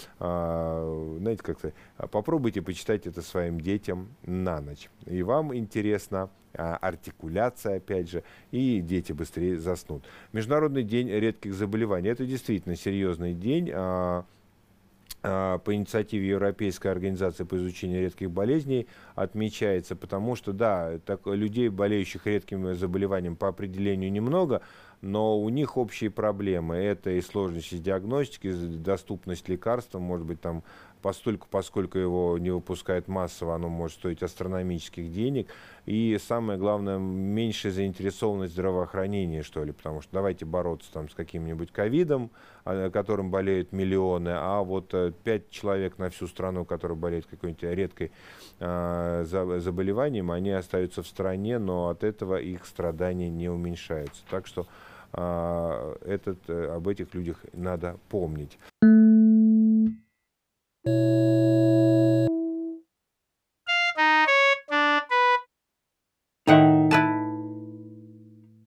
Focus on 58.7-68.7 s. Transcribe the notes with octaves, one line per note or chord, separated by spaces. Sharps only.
A3
B2 E4 C#5
F5
D#4
C#5
D4
B4
A2 D#3 D#4 E5 F#5
E4 B4 A5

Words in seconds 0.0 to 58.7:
А, знаете, как-то попробуйте почитать это своим детям на ночь. И вам интересно, артикуляция, опять же, и дети быстрее заснут. Международный день редких заболеваний. Это действительно серьезный день. А, а, по инициативе Европейской организации по изучению редких болезней отмечается, потому что, да, так, людей, болеющих редкими заболеваниями по определению немного, но у них общие проблемы. Это и сложности диагностики, доступность лекарств, может быть, там постольку, поскольку его не выпускают массово, оно может стоить астрономических денег. И самое главное, меньшая заинтересованность здравоохранения, что ли, потому что давайте бороться там с каким-нибудь ковидом, а, которым болеют миллионы, а вот э, пять человек на всю страну, которые болеют какой-нибудь редкой э, заболеванием, они остаются в стране, но от этого их страдания не уменьшаются. Так что а, этот, э, об этих людях надо помнить.